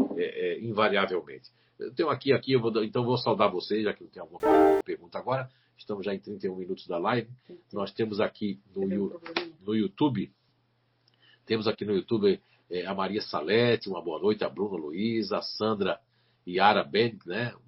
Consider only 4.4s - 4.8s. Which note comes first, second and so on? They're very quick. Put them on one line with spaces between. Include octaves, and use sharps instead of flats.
A4 D#4 G5 G4 F5